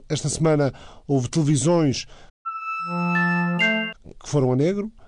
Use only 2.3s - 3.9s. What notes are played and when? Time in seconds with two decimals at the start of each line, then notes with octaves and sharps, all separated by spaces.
2.48 E6
2.82 F3
3.15 A6
3.59 A3 G6 C7 F7